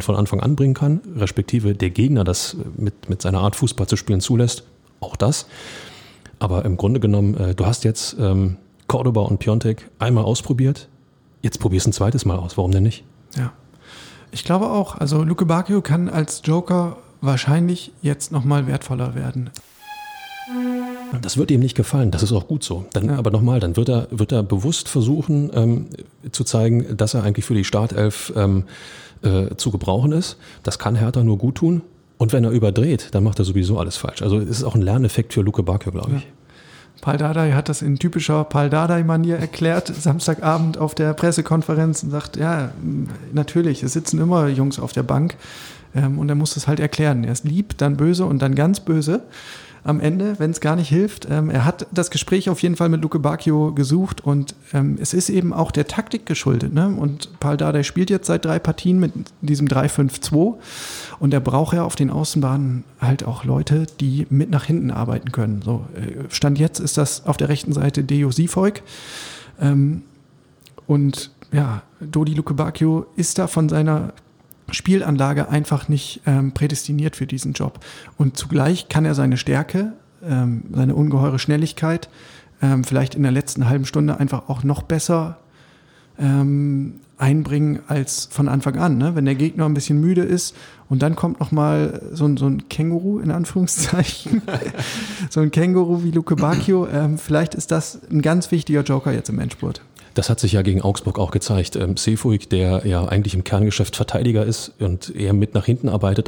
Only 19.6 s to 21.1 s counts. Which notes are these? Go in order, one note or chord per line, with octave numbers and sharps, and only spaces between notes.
G#5
G5
B3